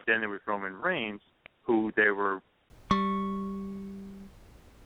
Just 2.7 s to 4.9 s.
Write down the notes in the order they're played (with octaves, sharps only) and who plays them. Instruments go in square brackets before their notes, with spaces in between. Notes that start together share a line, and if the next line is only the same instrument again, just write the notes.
[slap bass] G3 [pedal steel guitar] C#6